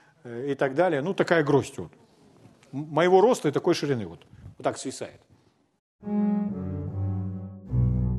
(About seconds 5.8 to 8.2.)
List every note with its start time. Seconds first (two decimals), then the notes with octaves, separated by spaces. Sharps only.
6.04 F#3 G#3
6.51 F#2 D3
6.88 G2 F#3
7.68 B1 G2 B2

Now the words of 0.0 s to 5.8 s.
э, и так далее. Ну такая гроздь вот. Моего роста и такой ширины вот. Вот так свисает.